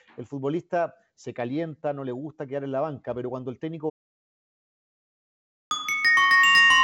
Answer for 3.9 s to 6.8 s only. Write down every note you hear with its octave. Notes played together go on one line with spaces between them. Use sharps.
D#6
C#7
A#6
C#6
A#6
F7
A#6
C6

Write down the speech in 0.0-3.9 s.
El futbolista se calienta, no le gusta quedar en la banca, pero cuando el técnico